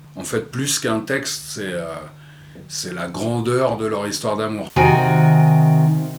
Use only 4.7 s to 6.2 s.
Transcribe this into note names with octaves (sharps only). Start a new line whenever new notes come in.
C3 D#3 C4 F#4 D#5 G#5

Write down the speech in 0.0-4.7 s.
En fait, plus qu'un texte, c'est euh, c'est la grandeur de leur histoire d'amour.